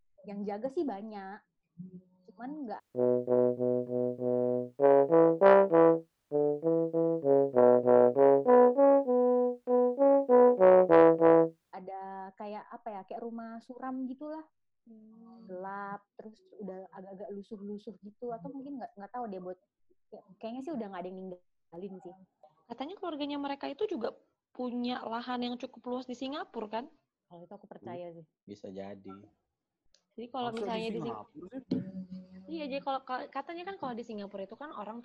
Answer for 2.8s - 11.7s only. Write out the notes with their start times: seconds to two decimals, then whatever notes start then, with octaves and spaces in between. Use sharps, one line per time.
2.97 B2
3.28 B2
3.58 B2
3.89 B2
4.19 B2
4.80 C#3
5.11 E3
5.41 G3
5.72 E3
6.33 D3
6.63 E3
6.94 E3
7.24 C#3
7.55 B2
7.85 B2
8.16 C#3
8.46 B3
8.76 C#4
9.07 B3
9.68 B3
9.98 C#4
10.29 B3
10.60 F#3
10.90 E3
11.20 E3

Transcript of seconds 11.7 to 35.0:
ada kayak apa ya, kayak rumah suram gitulah. Gelap, terus udah agak-agak lusuh-lusuh gitu. Atau mungkin nggak nggak tahu deh buat ya, kayaknya sih udah nggak ada yang ninggalin sih. Katanya keluarganya mereka itu juga punya lahan yang cukup luas di Singapura kan? Kalau itu aku percaya sih. Bisa jadi. Jadi kalau Masa misalnya di, Sing- Singapura sih? Iya, jadi kalau ka- katanya kan kalau di Singapura itu kan orang